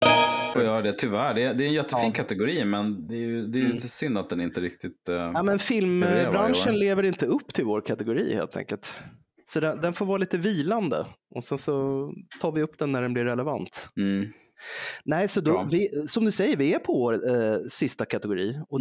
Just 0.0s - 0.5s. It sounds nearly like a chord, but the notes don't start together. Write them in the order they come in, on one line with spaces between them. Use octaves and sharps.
D#5 A#4 G#5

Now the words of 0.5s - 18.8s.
får göra det tyvärr. Det är, det är en jättefin Ja. kategori, men det är ju, det är ju Mm. inte synd att den inte riktigt... eh, Ja, men filmbranschen lever inte upp till vår kategori helt enkelt. Så den, den får vara lite vilande och sen så tar vi upp den när den blir relevant. Mm. Nej, så då, vi, som du säger, vi är på vår eh, sista kategori och